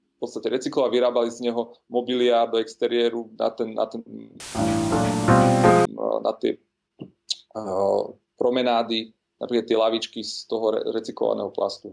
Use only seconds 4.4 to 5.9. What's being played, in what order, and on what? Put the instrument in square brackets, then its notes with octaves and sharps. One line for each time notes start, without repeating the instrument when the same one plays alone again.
[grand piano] A1 G2 E3
A#2 F#3 A3 D4 F4
B2 G3 C4 F4
F3 G#3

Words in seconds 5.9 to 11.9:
na tie uh, promenády, napríklad tie lavičky z toho re- recyklovaného plastu.